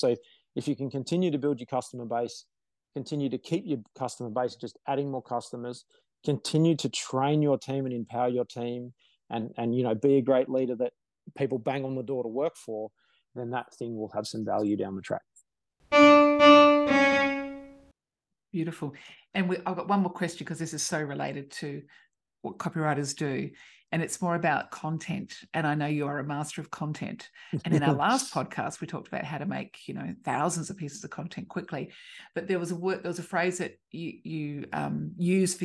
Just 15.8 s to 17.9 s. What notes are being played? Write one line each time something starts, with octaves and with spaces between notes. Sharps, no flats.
D4
D4
C#4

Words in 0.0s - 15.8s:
So if you can continue to build your customer base, continue to keep your customer base, just adding more customers, continue to train your team and empower your team, and and you know be a great leader that people bang on the door to work for, then that thing will have some value down the track.